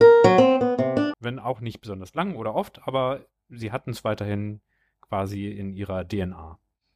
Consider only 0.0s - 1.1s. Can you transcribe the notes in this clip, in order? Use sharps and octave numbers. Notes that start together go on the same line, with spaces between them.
A#4
F#3
C4
B3
C3
D4